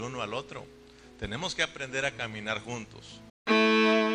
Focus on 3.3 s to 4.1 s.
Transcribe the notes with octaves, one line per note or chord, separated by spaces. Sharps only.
A3 E4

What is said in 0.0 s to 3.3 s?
uno al otro. Tenemos que aprender a caminar juntos.